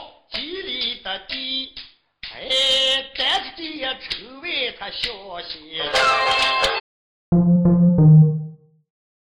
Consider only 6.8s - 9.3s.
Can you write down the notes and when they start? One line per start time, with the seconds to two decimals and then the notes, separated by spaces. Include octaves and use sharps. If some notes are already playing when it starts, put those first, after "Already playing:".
7.32 F3
7.65 F3
7.98 D#3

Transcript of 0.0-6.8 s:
几里的地，哎，带着这臭味他消息。